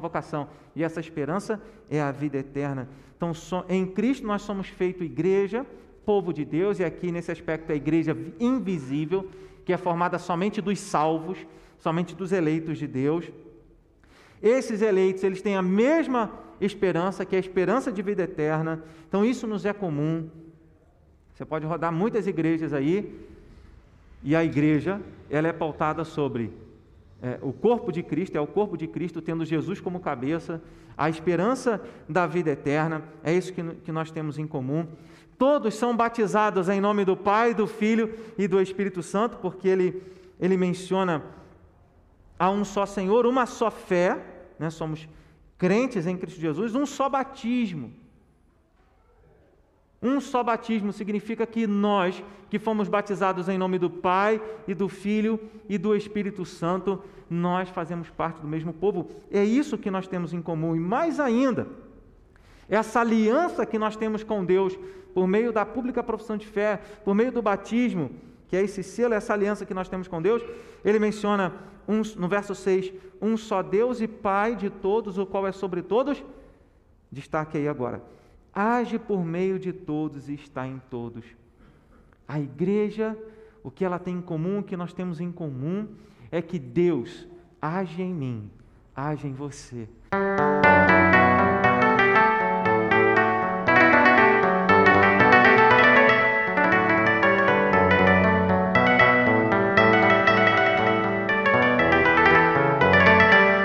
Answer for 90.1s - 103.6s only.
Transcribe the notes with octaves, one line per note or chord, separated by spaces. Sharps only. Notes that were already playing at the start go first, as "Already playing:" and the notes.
G3
D3
F#2 D4
F#2 E4
B2 F#4
G3
B2 F#4
A4
G3
G4
A3 A4
F#3
A2 A4
A2 G4
A3 F#4
F#3
B2 E4
F#4
E4
B2 D4
F#4
A3 G4
F#3
G2 A4
F#4
G2
G4
B2 A4
F#4
A3 G4
A4
B2 B4
E5
D5
A3 C#5
E5
A3
F#3
D4
E4
A2 F#4
E4
A2
D5
G3 C#5
C#5
D3 B4
F#2 A4
B4
F#2
D5
A3
F#3
B2 E5
F#5
B2 E5
A2
G3
A2 E5
F#5
G3
E5
A2 E5
F#5
E5
G3
F#5
E5
A2 F#5
E5
G3
A3 D5
C#5
B2
D5
E2 E5
G4
E2 B4
A4
G4
E3 A4
C#3
F#2 B4
D5
C#5
A3 D5
E5
G3 D5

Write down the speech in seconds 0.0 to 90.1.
vocação. E essa esperança é a vida eterna. Então, em Cristo nós somos feito igreja, povo de Deus, e aqui nesse aspecto a igreja invisível, que é formada somente dos salvos, somente dos eleitos de Deus. Esses eleitos, eles têm a mesma esperança, que é a esperança de vida eterna. Então, isso nos é comum. Você pode rodar muitas igrejas aí, e a igreja, ela é pautada sobre é, o corpo de Cristo, é o corpo de Cristo tendo Jesus como cabeça, a esperança da vida eterna, é isso que, que nós temos em comum. Todos são batizados em nome do Pai, do Filho e do Espírito Santo, porque ele, ele menciona a um só Senhor, uma só fé, né? somos crentes em Cristo Jesus, um só batismo. Um só batismo significa que nós, que fomos batizados em nome do Pai e do Filho e do Espírito Santo, nós fazemos parte do mesmo povo. É isso que nós temos em comum. E mais ainda, essa aliança que nós temos com Deus por meio da pública profissão de fé, por meio do batismo, que é esse selo, essa aliança que nós temos com Deus, ele menciona um, no verso 6, um só Deus e Pai de todos, o qual é sobre todos. Destaque aí agora age por meio de todos e está em todos. A igreja, o que ela tem em comum, o que nós temos em comum, é que Deus age em mim, age em você.